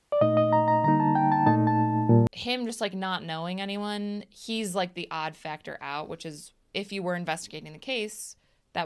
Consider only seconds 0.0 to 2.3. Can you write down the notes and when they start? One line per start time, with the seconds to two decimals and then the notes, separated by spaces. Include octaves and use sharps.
0.12 D5
0.21 A#2 A3 D#4 D#5
0.37 D#5
0.53 A#5
0.68 A#5
0.84 D3 G3 A#3 D#4 A#5
1.00 A5
1.15 G5
1.32 A5
1.46 A#2 A3 D#4 A5
1.67 A5
2.10 A#2 G3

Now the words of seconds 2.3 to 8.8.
him just like not knowing anyone, he's like the odd factor out, which is if you were investigating the case, that